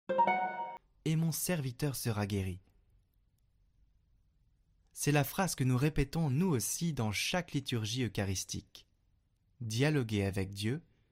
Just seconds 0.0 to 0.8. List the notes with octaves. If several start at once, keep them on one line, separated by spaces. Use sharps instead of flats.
C5
A#5
F#5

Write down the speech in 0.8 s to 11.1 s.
et mon serviteur sera guéri. C'est la phrase que nous répétons nous aussi dans chaque liturgie eucharistique. Dialoguer avec Dieu